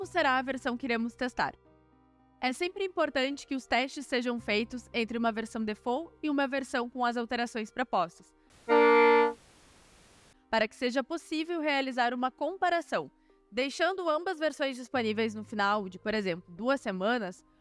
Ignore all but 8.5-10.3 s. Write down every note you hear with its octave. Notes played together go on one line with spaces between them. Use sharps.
A#3 D4